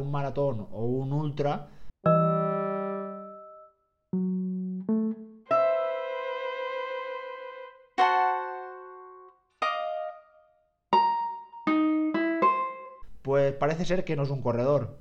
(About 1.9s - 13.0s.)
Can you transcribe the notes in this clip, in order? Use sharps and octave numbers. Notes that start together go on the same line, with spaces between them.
E3 G3 D#5 E6
F#3
A3
B4 C5 E5
F#4 C5 F#5 A5
D#5 F5 D6 D#6
A#5
D#4
E4
C5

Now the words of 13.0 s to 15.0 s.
pues parece ser que no es un corredor.